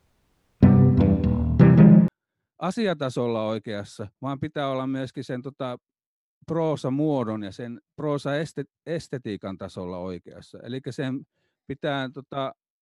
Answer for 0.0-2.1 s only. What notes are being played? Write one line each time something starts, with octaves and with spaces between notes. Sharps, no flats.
G2 C3 G3 B3
E2 G2
D#1
C3 E3 G3
D#3 F3 G#3